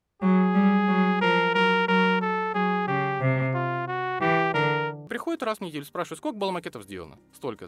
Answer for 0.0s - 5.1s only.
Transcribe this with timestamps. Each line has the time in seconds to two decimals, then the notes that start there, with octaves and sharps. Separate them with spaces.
0.22 F#3 G#4
0.55 G3
0.88 F#3
1.21 F3 A#4
1.54 F#3 A#4
1.87 F#3 A#4
2.21 A4
2.54 F#3 G#4
2.87 C#3 G4
3.21 C3
3.54 F4
3.87 F#4
4.21 E3 G4
4.54 D3 A#4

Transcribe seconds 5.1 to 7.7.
Приходит раз в неделю, спрашивает, сколько было макетов сделано? Столько.